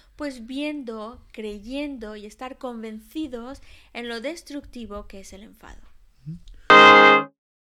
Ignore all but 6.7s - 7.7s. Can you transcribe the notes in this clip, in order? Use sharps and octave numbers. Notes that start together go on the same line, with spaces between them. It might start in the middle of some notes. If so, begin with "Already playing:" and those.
Already playing: D#3 G#3 C#4 G#4 C5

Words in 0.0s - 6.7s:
pues viendo, creyendo y estar convencidos en lo destructivo que es el enfado.